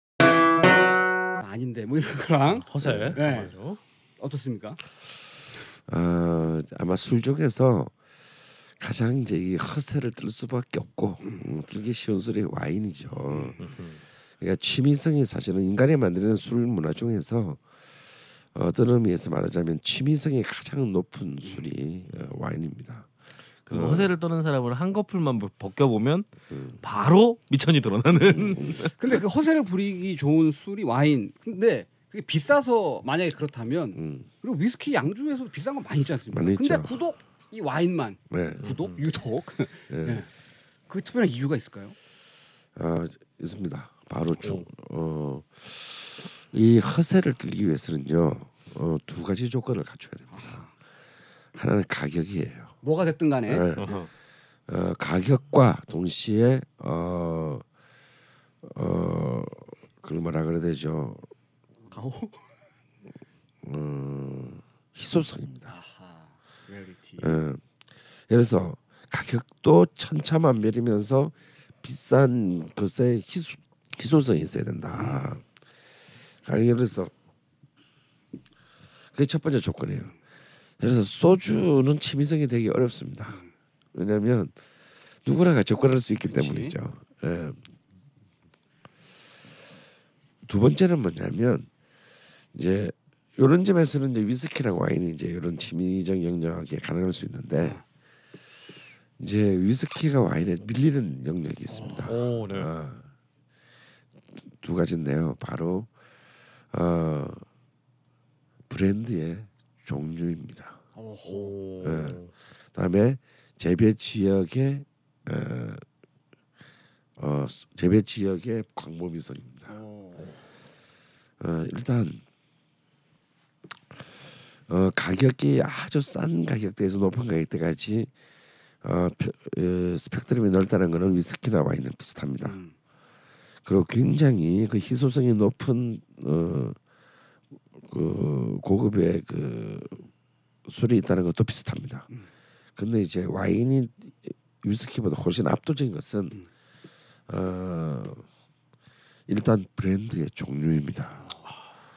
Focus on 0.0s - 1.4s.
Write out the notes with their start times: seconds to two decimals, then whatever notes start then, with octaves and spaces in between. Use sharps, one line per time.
0.20 E3
0.63 F#3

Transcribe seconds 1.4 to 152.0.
아닌데 뭐 이런 거랑 허세. 네. 말이죠. 어떻습니까? 어, 아마 술 중에서 가장 이제 이 허세를 뜰 수밖에 없고 음, 들기 쉬운 술이 와인이죠. 그러니까 취미성이 사실은 인간이 만드는 술 문화 중에서 어떤 의미에서 말하자면 취미성이 가장 높은 술이 어, 와인입니다. 그 허세를 떠는 사람을 한 커플만 벗겨 보면 바로 미천이 드러나는. 근데 그 허세를 부리기 좋은 술이 와인. 근데 그게 비싸서 만약에 그렇다면 음, 그리고 위스키 양주에서 비싼 거 많이 있지 않습니까? 많이 근데 있죠. 구독 이 와인만 네. 구독 유독 예. 네. 그 특별한 이유가 있을까요? 아, 있습니다. 바로 중, 어, 이 허세를 들기 위해서는요 어, 두 가지 조건을 갖춰야 됩니다. 하나는 가격이에요. 뭐가 됐든 간에 네. 어, 가격과 동시에 어, 어, 그걸 뭐라 그래야 되죠? 가오 어, 희소성입니다. 아하 리얼리티 예. 그래서 가격도 천차만별이면서 비싼 것에 희소, 희소성이 있어야 된다. 아니 그래서 그게 첫 번째 조건이에요. 그래서 소주는 취미성이 되게 어렵습니다. 왜냐하면 누구나가 접근할 수 있기 그치. 때문이죠. 예. 두 번째는 뭐냐면 이제 이런 점에서는 이제 위스키랑 와인이 이제 이런 취미적 영역에 가능할 수 있는데 이제 위스키가 와인에 밀리는 영역이 있습니다. 오, 네. 어, 두 가지인데요. 바로 어, 브랜드의 종류입니다. 오. 네. 그다음에 재배 지역의 어, 어, 재배 지역의 광범위성입니다. 어, 일단 어, 가격이 아주 싼 가격대에서 높은 가격대까지 어, 표- 어, 스펙트럼이 넓다는 것은 위스키나 와인은 비슷합니다. 음. 그리고 굉장히 그 희소성이 높은 어, 그 고급의 그 술이 있다는 것도 비슷합니다. 근데 이제 와인이 위스키보다 훨씬 압도적인 것은 어, 일단 브랜드의 종류입니다.